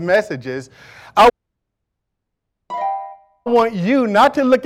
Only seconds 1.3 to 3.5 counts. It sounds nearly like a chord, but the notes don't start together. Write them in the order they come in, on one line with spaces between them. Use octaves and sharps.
B5 F5 D#5 G5